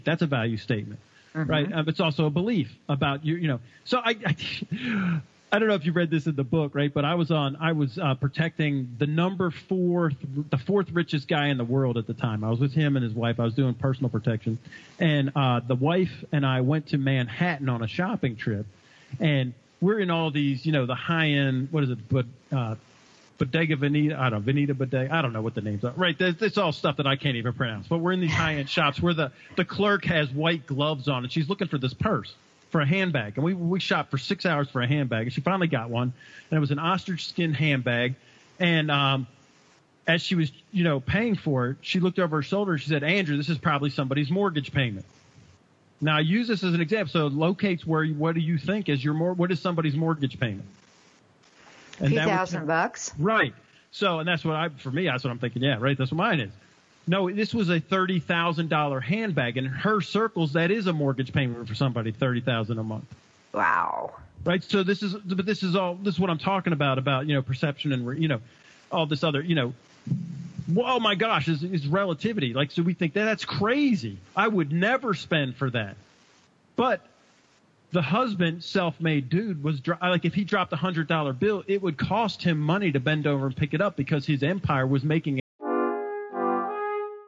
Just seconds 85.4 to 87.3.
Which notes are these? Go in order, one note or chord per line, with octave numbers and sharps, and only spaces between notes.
B3 D4 F4 G#4
G3 B3 F4 G4
G#4